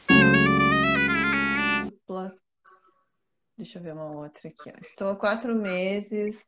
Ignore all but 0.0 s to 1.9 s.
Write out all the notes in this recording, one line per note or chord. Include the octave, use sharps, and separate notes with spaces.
C#2 C#3 F#3 A3 C#5
C5
C#5
D5
D5
D#5
E5
B4
F4
E4
F4
C#4
D4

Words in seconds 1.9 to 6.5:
plano. Deixa eu ver uma outra aqui. Ó. Estou há quatro meses